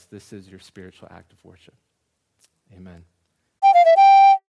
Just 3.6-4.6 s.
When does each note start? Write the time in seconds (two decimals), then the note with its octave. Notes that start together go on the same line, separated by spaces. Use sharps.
3.63 G5
3.74 F5
3.85 E5
3.97 G5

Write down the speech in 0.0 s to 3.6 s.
This is your spiritual act of worship. Amen.